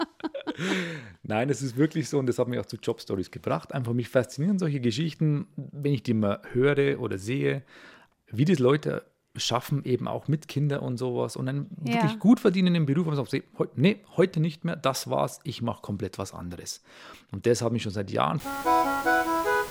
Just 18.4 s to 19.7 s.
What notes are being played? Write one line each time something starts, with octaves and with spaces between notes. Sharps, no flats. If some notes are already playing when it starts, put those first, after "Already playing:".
C#4
E4 B4 F#5
C#4
E4 B4 F#5
E4
G#4 B4